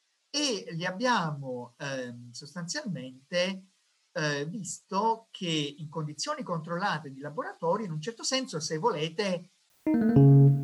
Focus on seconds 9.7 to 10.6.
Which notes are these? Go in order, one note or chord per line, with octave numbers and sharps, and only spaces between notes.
D#4
A#3
A3
A#3
C#3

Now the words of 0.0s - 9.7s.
e li abbiamo eh, sostanzialmente eh, visto che in condizioni controllate di laboratorio, in un certo senso, se volete,